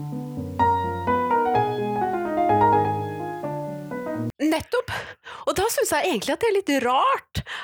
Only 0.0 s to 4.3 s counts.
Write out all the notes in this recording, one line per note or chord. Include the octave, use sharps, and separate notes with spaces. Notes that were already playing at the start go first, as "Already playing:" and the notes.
Already playing: D3
B3
F#2
F#2 A#4 A#5
F3
B3 B4 B5
D#4 A#4 A#5
F#5
B2 G#4 G#5
G#3
G#5
G#3 F#4 F#5
F4 F5
D#4 D#5
F4 F5
G#2 G#4 G#5
A#4 A#5
D#3 G#4 G#5
G#4 G#5
D4
F4
D3 D4 D5
F#3
B3 B4
D#4 D#5
A#2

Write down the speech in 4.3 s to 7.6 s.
Nettopp! Og da syns jeg egentlig at det er litt rart